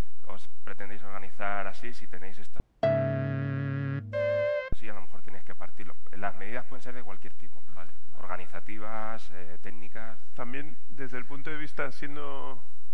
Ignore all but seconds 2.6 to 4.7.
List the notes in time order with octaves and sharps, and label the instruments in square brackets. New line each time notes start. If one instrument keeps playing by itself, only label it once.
[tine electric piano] G#2 A#3 [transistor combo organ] C#3 [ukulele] E5
[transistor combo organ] C5 [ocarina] D5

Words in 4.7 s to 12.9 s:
así, a lo mejor tenéis que partirlo. Las medidas pueden ser de cualquier tipo, organizativas, eh, técnicas. También, desde el punto de vista, siendo